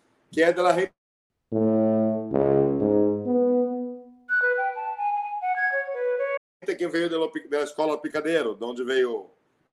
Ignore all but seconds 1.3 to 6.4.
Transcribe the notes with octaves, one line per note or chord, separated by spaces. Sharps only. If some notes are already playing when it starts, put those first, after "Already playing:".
A2
C#2
G#2
B3
F#6
B4
G5
A5
G#5
G#5
F#5
G#6
C#5
B4
C#5